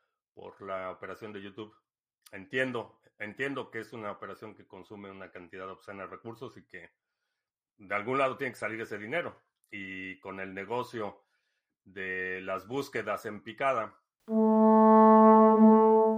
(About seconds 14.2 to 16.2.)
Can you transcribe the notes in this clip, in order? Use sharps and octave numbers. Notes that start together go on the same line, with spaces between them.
A3
A3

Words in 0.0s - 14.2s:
por la operación de YouTube. Entiendo, entiendo que es una operación que consume una cantidad obscena de recursos y que de algún lado tiene que salir ese dinero y con el negocio de las búsquedas en picada